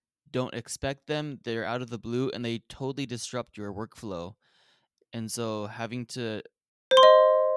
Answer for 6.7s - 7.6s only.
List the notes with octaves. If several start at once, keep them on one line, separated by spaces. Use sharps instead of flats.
C5
C6
D#5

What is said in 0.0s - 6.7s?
don't expect them, they're out of the blue and they totally disrupt your workflow. And so having to